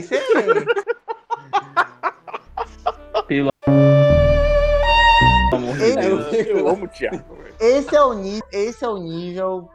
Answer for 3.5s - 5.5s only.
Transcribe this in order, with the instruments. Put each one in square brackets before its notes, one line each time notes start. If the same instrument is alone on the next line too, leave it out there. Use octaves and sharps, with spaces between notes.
[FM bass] C#3 [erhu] D5
[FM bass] D#1
[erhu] A#5
[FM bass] B1